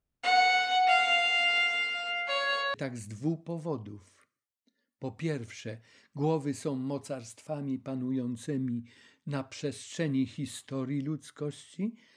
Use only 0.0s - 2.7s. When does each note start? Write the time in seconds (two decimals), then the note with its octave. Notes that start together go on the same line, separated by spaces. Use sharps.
0.23 F#5
0.87 F5
2.27 C#5